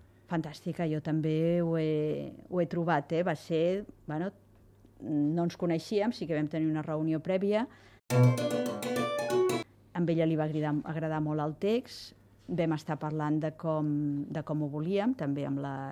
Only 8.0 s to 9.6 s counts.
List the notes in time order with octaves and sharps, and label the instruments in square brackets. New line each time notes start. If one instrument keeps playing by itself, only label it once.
[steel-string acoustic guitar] B2
C5
D4
B3
G#2
B3
D5
G#5
F#4
E4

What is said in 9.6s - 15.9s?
amb ella li va agradar, agradar molt el text, vam estar parlant de com, de com ho volíem, també amb la